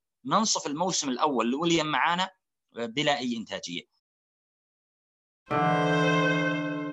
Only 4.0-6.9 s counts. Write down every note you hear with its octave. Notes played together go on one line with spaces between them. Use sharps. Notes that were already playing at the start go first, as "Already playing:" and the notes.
D3 E3 A4 C5 D#5 F#6